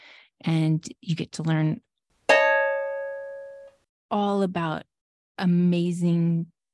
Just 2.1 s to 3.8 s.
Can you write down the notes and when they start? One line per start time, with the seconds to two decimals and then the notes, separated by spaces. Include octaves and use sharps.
2.29 C#5 D#5 A5